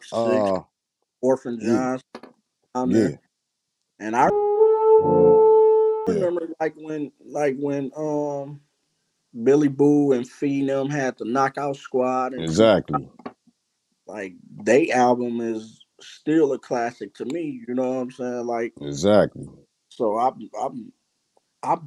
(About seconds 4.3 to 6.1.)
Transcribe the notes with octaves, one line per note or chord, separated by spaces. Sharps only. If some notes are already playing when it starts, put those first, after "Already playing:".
Already playing: G#4
A4
F#2 D3 F3 A#3 A4